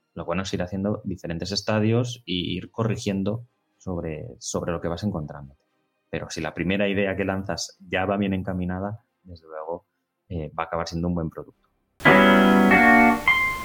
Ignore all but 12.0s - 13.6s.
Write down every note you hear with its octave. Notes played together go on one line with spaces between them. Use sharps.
F#3 G3 B3 C#4 E4
A#3 D4 F#4
C6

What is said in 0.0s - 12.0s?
Lo bueno es ir haciendo diferentes estadios e ir corrigiendo sobre, sobre lo que vas encontrando. Pero si la primera idea que lanzas ya va bien encaminada, desde luego va a acabar siendo un buen producto.